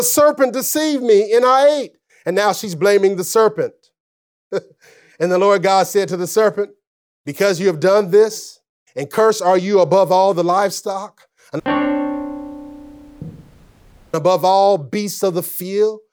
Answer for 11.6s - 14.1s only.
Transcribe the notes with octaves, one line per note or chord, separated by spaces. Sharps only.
C4 D4 C#5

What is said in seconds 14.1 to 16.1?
above all beasts of the field,